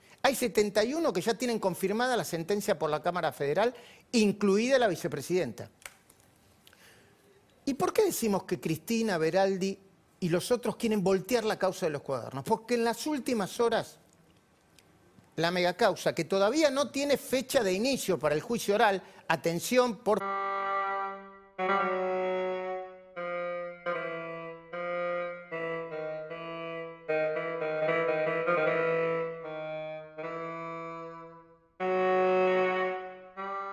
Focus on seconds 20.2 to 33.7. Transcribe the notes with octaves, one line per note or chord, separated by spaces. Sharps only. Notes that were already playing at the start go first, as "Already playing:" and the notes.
Already playing: G3
F#3
G3
F#3
F3
F3
E3
F3
E3
D#3
E3
D#3
E3
D#3
D#3
E3
D#3
E3
F3
D#3
E3
D#3
D#3
E3
F#3
G3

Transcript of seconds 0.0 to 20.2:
hay 71 que ya tienen confirmada la sentencia por la Cámara Federal, incluida la vicepresidenta. ¿Y por qué decimos que Cristina, Beraldi y los otros quieren voltear la causa de los cuadernos? Porque en las últimas horas, la megacausa, que todavía no tiene fecha de inicio para el juicio oral, atención, por